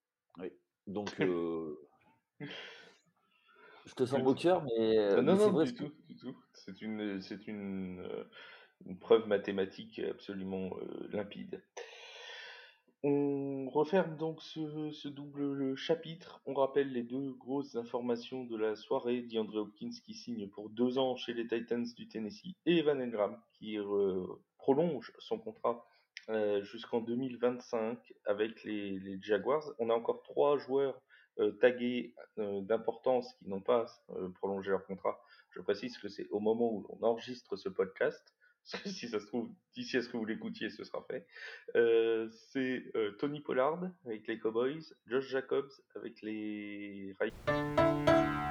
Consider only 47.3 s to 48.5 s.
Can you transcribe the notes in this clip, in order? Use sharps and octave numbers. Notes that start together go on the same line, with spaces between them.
D3 D4
D3 E4
D2 E4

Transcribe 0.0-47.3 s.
Oui. Donc, euh, je te sens moqueur, mais. Euh, non, non, non, du, tout, du tout. C'est une, c'est une, une, preuve mathématique absolument limpide. On referme donc ce, double chapitre. On rappelle les deux grosses informations de la soirée. DeAndre Hopkins qui signe pour deux ans chez les Titans du Tennessee et Evan Engram qui euh, prolonge son contrat euh, jusqu'en 2025 avec les, Jaguars. On a encore trois joueurs euh, tagués d'importance qui n'ont pas prolongé leur contrat. Je précise que c'est au moment où l'on enregistre ce podcast. si ça se trouve, d'ici à ce que vous l'écoutiez, ce sera fait. Euh, c'est euh, Tony Pollard avec les Cowboys, Josh Jacobs avec les,